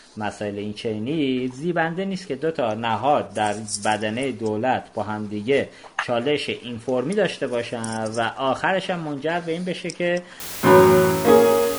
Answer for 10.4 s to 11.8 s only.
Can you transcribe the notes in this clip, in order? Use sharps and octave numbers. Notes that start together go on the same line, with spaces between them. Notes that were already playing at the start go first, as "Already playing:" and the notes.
F#2 A2 E3 F#3 B5
A#3 C#4 G#4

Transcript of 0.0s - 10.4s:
مسائل این چینی. زیبنده نیست که دو تا نهاد در بدنه دولت با همدیگه چالش این فرمی داشته باشن و آخرش هم منجر به این بشه که